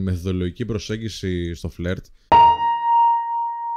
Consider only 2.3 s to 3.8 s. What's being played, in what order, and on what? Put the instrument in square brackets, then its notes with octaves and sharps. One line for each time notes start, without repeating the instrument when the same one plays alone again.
[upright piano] A#5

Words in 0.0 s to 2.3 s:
μεθοδολογική προσέγγιση στο φλερτ